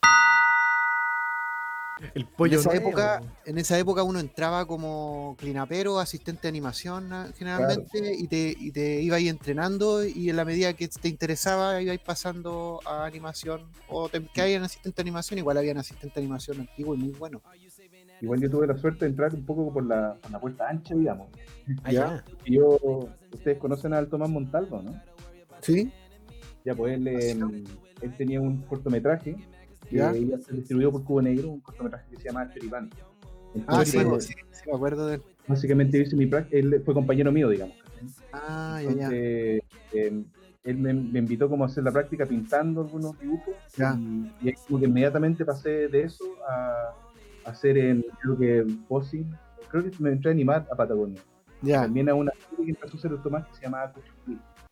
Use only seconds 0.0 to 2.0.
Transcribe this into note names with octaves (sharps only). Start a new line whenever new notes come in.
A#5 D#6 F#6 B6